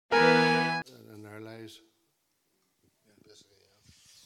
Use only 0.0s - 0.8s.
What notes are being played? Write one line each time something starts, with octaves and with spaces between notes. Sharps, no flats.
E3 B3 A#4 B4 G#5